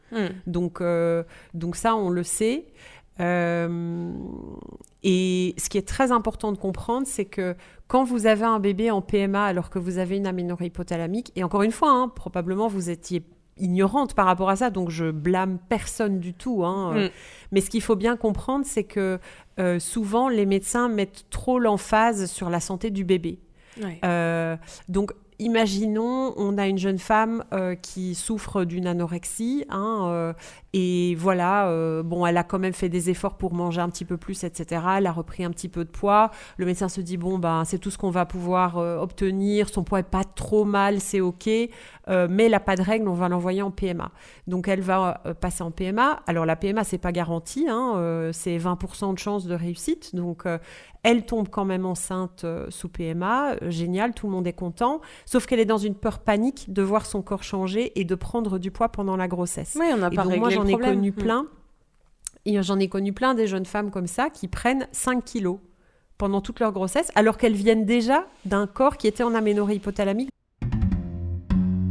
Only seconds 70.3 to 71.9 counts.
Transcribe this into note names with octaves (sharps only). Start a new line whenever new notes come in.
A#2
A2
F#2
F2
F#2